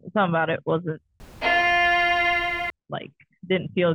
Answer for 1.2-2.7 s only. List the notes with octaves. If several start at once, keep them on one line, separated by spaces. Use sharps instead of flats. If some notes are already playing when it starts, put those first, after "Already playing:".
F4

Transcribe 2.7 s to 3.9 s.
like didn't feel